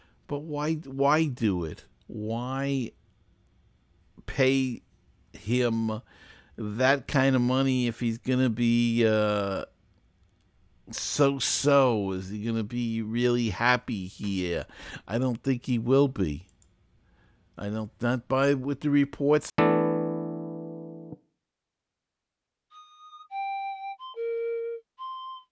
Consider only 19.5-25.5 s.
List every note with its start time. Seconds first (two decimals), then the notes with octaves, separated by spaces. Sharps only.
19.58 E3 A3 B3 D4 A4
22.70 D#6
23.29 G5
23.98 C6
24.15 A#4
24.98 C6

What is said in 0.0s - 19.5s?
But why why do it? Why pay him that kind of money if he's gonna be uh, so so? Is he gonna be really happy here? I don't think he will be. I don't not by with the reports